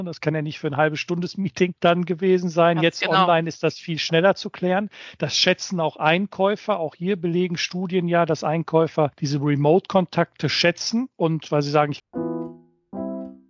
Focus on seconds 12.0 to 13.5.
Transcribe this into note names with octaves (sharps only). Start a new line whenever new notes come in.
E3 B3 F4
G3 C4 E4